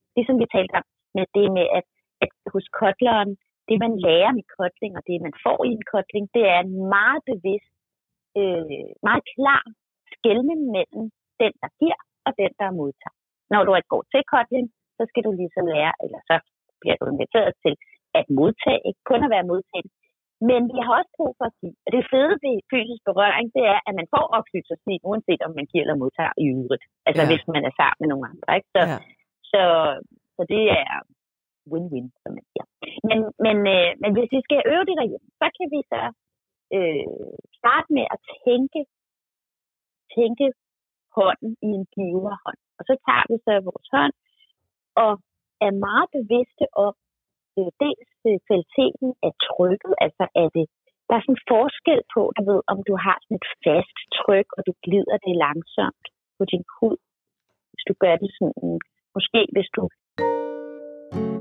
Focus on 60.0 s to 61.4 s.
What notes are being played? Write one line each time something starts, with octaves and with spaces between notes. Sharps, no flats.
D4 A#4 C5 A#5
C#3 F#3 A3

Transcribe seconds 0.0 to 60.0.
Ligesom vi talte om med det med, at, at hos kotleren, det man lærer med kotling, og det man får i en kotling, det er en meget bevidst, øh, meget klar skældning mellem den, der giver, og den, der modtager. Når du går til kotling, så skal du ligesom lære, eller så bliver du inviteret til at modtage, ikke kun at være modtaget, men vi har også brug for at give. Og det fede ved fysisk berøring, det er, at man får oxytocin, uanset om man giver eller modtager i øvrigt. Altså ja. hvis man er sammen med nogle andre. Ikke? Så, ja. Så, så det er win-win, som man siger. Men, men, øh, men hvis vi skal øve det derhjemme, så kan vi så øh, starte med at tænke, tænke hånden i en giverhånd. Og så tager vi så vores hånd og er meget bevidste om øh, dels øh, kvaliteten af trykket, altså er det, der er sådan en forskel på, du ved, om du har sådan et fast tryk, og du glider det langsomt på din hud. Hvis du gør det sådan, mm, måske hvis du